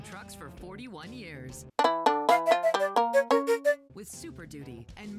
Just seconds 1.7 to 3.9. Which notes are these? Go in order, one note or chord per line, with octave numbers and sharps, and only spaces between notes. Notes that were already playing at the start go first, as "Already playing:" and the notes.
D4
E3 E4
D3 D4
E3 E4 F5
E5
F3 F4
E5
G3 G4
D5
A#3 A#4
C#5
C#4 A#4 C#5
A#4
D5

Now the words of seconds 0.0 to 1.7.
trucks for 41 years,